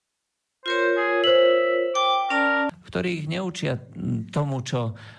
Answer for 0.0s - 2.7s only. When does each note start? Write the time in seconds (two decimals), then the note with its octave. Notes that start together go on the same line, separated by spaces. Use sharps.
0.66 F4 A#4 C5 C#5
0.97 G#4
1.24 C5 E5 F#7
1.95 G5 D6
2.30 C#4 A#4 D5 A5